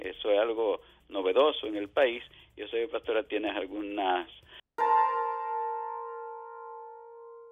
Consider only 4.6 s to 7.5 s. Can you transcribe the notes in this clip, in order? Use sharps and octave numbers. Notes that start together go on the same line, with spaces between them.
A#4 C5 A5